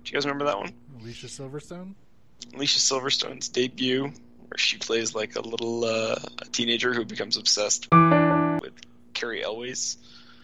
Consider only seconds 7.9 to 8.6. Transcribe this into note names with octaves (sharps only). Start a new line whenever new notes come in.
E3 D6
D4
D4